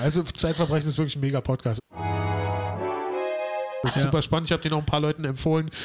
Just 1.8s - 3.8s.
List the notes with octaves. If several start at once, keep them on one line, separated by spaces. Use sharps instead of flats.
E2 G2 E3 D#4 G#4 F#5
D4 E4 F#4 G4 A4 C#5
C5 D#5 G#5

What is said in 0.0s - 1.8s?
Also Zeitverbrechen ist wirklich ein mega Podcast.